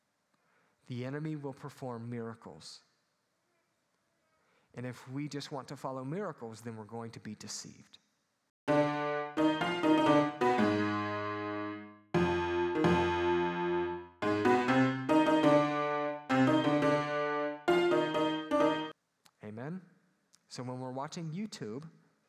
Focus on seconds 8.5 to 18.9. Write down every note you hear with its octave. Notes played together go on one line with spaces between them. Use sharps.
D3 D4
D#3 D#4
F3 F4
D#3 D#4
D#4
D3 D4
B2 B3
G#2 G#3
F2 F3
D#3
F2 F3
G#2 G#3
B2 B3
C3 C4
D#3 D#4
D#3 D#4
D3 D4
C3 C4
D#3 D#4
D3 D4
D3 D4
F3 F4
D#3 D#4
D#3 D#4
D4
D#3 D#4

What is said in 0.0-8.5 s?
The enemy will perform miracles. And if we just want to follow miracles, then we're going to be deceived.